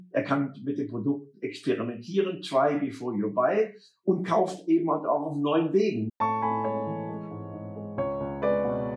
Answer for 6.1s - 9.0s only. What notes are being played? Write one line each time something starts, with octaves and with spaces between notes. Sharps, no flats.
A2 A5 C#6
A2 G#5 B5
G#3 C#5
E3
G#3
G#2
G#2
G#3
C#2 C#5
C#2
G#3 B4 D5
B2